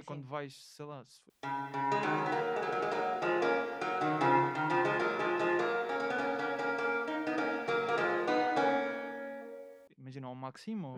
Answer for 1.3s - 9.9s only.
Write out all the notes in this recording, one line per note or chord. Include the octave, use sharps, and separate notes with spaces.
C#3
C#3
G#3
D#3 F#3
C#4
B3
F#3 A#3
G#3
F#3 A#3
F#3
G#3
F#3 A#3
F3 G#3
A#3 C#4
F#3 A#3
D#3 F#3
C#3 F3
D#3
C#3 F3
F3 G#3
F#3 A#3
F3 G#3
F3 G#3
F#3 A#3
A#3 C#4
A#3
B3
A#3 C#4
A#3 C#4
A#3 C#4
A#3 C#4
D#4
B3 D#4
A#3 C#4
F#3 A#3
A#3
F3 G#3
B3 D#4
A#3 C#4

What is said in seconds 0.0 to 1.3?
Quando vais, sei lá, se,